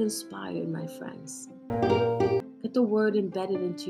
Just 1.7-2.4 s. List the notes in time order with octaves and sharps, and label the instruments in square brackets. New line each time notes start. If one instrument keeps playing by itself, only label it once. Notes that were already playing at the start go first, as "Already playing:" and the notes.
Already playing: [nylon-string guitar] A#2 A#3
G4
A#4
G4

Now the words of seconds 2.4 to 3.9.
Get the Word embedded into